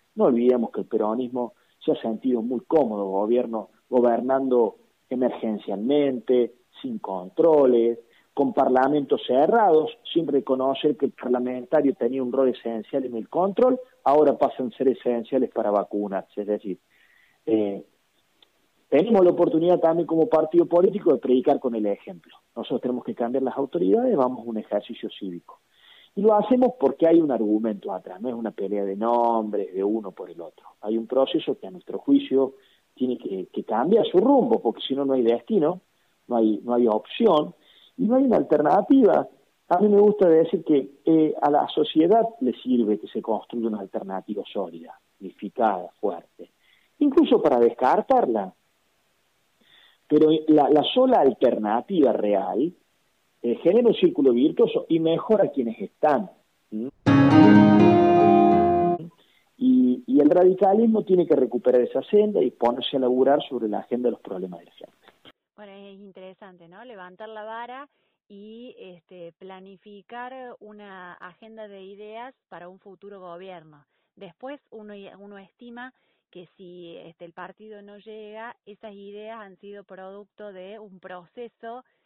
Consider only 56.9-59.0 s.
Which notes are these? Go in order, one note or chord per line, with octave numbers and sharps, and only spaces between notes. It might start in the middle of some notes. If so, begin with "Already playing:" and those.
F2 C#3 C#4
D#3 D#4
D#3 G#3
D#3 D#4
F#4
F2 F3 F4
D#3 G#3
F2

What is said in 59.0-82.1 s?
Y, el radicalismo tiene que recuperar esa senda y ponerse a laburar sobre la agenda de los problemas de la gente. Bueno, es interesante, ¿no? Levantar la vara y este, planificar una agenda de ideas para un futuro gobierno. Después uno, uno estima que si este, el partido no llega, esas ideas han sido producto de un proceso